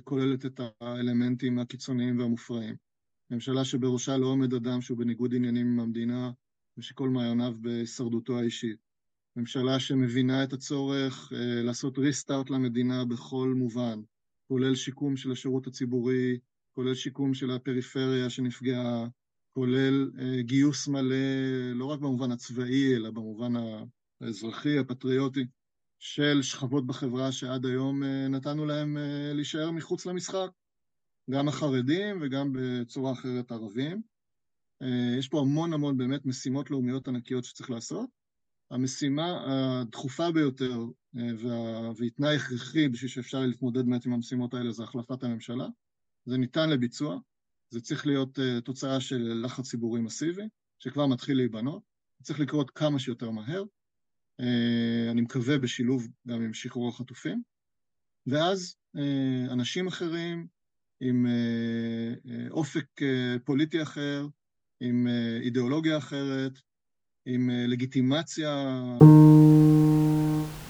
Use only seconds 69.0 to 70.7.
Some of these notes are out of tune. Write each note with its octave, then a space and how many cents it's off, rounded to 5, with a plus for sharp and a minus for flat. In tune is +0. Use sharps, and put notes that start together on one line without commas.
D#3 -25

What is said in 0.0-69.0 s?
כוללת את האלמנטים הקיצוניים והמופרעים. ממשלה שבראשה לא עומד אדם שהוא בניגוד עניינים עם המדינה ושכל מעייניו בהישרדותו האישית. ממשלה שמבינה את הצורך אה, לעשות ריסטארט למדינה בכל מובן, כולל שיקום של השירות הציבורי, כולל שיקום של הפריפריה שנפגעה, כולל אה, גיוס מלא, לא רק במובן הצבאי, אלא במובן האזרחי, הפטריוטי, של שכבות בחברה שעד היום אה, נתנו להם אה, להישאר מחוץ למשחק, גם החרדים וגם בצורה אחרת ערבים. יש פה המון המון באמת משימות לאומיות ענקיות שצריך לעשות. המשימה הדחופה ביותר והיא תנאי הכרחי בשביל שאפשר להתמודד באמת עם המשימות האלה זה החלפת הממשלה. זה ניתן לביצוע. זה צריך להיות uh, תוצאה של לחץ ציבורי מסיבי, שכבר מתחיל להיבנות, צריך לקרות כמה שיותר מהר, uh, אני מקווה בשילוב גם עם שחרור החטופים, ואז uh, אנשים אחרים עם אופק פוליטי אחר, עם אידיאולוגיה אחרת, עם לגיטימציה